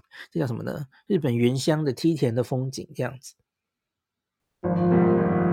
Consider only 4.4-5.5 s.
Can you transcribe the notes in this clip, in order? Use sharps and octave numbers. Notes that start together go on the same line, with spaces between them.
G#1 F3
G#2 G3 A#3
G#1 F3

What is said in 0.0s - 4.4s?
这叫什么呢？日本原乡的梯田的风景这样子。